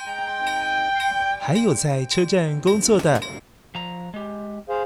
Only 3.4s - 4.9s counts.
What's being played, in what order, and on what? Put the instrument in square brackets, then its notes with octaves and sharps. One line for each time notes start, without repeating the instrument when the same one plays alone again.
[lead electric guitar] F3 A#5
G#3 G4
[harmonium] G#4 C5 F5